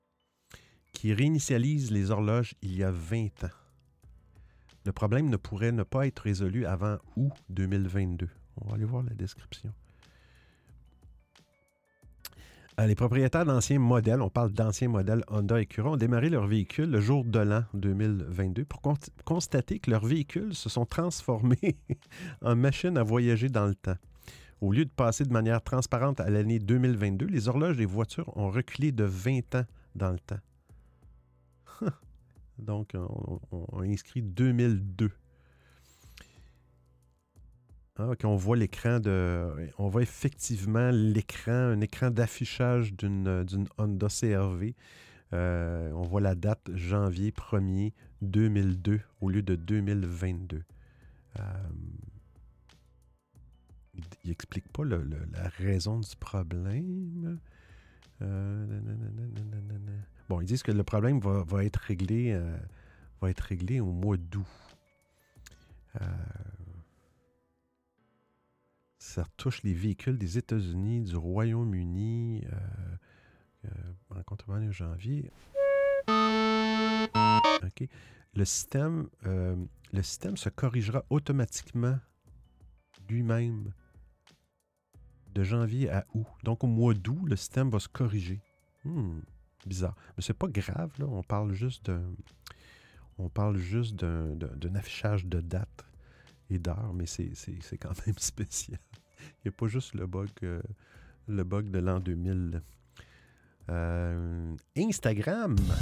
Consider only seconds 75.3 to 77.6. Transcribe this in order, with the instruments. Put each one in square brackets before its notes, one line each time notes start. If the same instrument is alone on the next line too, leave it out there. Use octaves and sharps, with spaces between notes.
[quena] C#5
[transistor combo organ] A3 [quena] D#6
[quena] A4
[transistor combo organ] A2 E6 [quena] A#5
[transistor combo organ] D#4 C#5 D5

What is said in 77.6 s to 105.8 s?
OK. Le système, euh, le système se corrigera automatiquement lui-même de janvier à août. Donc au mois d'août, le système va se corriger. Hmm, bizarre. Mais c'est pas grave, là. On parle juste d'un. On parle juste d'un, affichage de date et d'heure, mais c'est quand même spécial. Il n'y a pas juste le bug, euh, le bug de l'an 2000. Euh, Instagram.